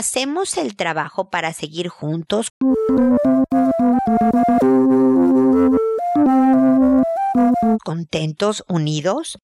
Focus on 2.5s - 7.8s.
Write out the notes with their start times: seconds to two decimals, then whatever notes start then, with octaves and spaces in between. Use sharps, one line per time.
2.61 C4
2.70 A4
2.89 C4
2.97 B3 C5
3.11 D5
3.25 C4 E5
3.52 C4 F5
3.66 E5
3.79 B3 F5
3.93 G5
4.06 A3 F5
4.21 A3
4.33 B3 F5
4.48 B3
4.61 C4 G4
4.89 G4
5.16 F4
5.34 G4
5.53 A4
5.71 A4
5.99 F5
6.16 D4
6.25 C4 G5
6.54 E5
6.80 D5
6.99 E5
7.17 G5
7.35 B3 F5
7.53 F5
7.63 A3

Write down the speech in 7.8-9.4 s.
contentos, unidos,